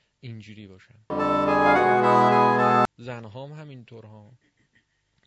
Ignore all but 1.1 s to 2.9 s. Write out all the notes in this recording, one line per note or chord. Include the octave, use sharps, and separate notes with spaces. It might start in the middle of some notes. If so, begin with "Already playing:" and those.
Already playing: F2 D3 G3
A4 A5
G#4 G#5
F5
B2 G#3 B3 F#4 F#5
E4 E5
G#4 G#5
A4 A5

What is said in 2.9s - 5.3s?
زنهام هم اینطور ها